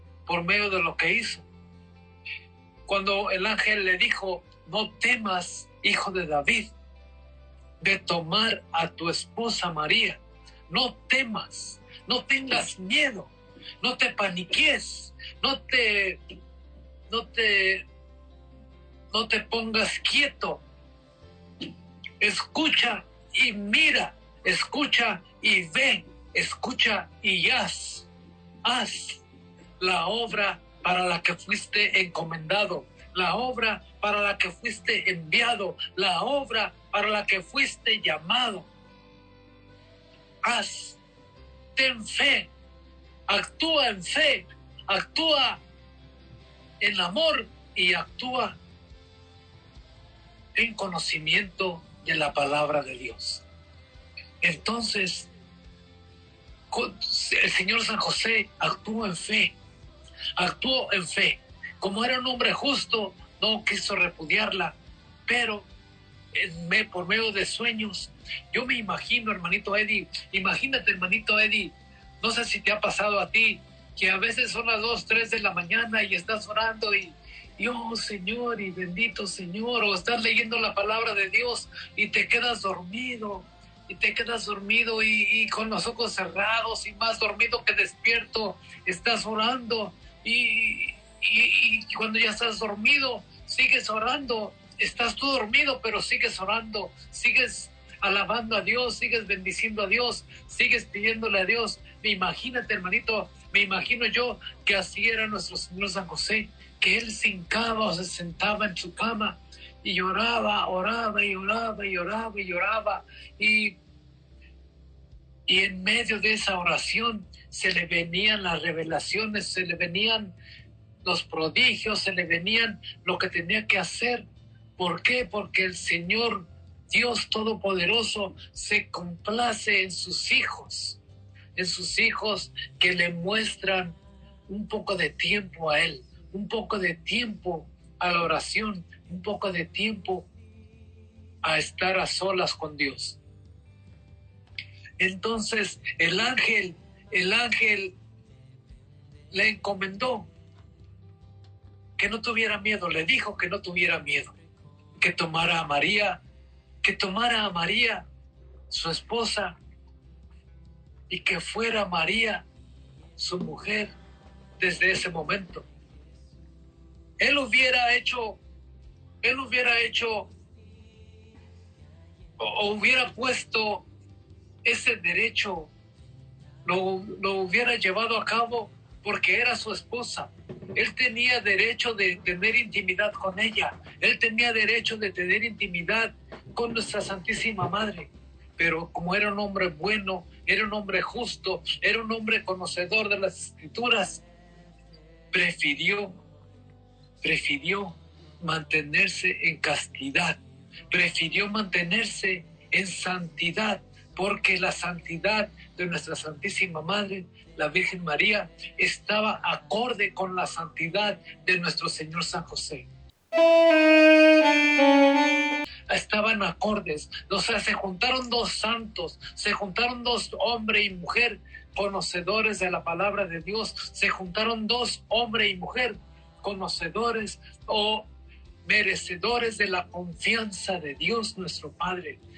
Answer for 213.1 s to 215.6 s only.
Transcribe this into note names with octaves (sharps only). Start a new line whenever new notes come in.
E4
D#4
D4
C#4
D4